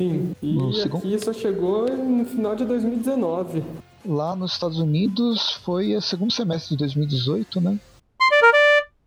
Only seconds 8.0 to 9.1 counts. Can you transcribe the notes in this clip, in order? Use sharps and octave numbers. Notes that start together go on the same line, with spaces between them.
C6
D5
A#4
D5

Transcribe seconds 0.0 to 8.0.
Sim, e No aqui segundo- só chegou no final de 2019. Lá nos Estados Unidos foi o segundo semestre de 2018, né?